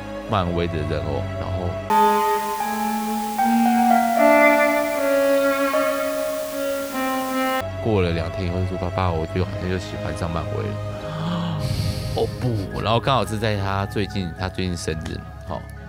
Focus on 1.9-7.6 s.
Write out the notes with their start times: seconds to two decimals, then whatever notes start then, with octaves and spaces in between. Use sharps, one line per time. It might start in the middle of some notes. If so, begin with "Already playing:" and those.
Already playing: G#3 A5
2.60 A3 G#5
3.39 A#3 G5
3.66 F#5
3.91 F5
4.17 D4 E5
4.96 C#4
5.74 D#5
6.52 C#4
6.91 C4
7.30 C4